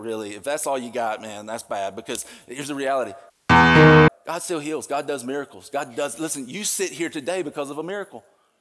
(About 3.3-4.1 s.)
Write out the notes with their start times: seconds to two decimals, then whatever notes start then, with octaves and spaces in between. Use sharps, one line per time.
3.49 E2
3.75 D#3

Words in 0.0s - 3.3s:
Really, if that's all you got, man, that's bad because here's the reality